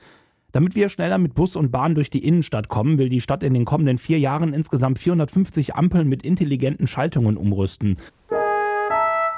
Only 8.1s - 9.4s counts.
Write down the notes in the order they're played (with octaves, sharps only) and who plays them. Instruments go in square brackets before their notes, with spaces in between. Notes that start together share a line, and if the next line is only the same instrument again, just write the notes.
[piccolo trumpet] G#4 [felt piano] A#4 D#5 G#5
[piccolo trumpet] E5 [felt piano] A5 A#5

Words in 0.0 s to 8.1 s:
Damit wir schneller mit Bus und Bahn durch die Innenstadt kommen, will die Stadt in den kommenden vier Jahren insgesamt 450 Ampeln mit intelligenten Schaltungen umrüsten.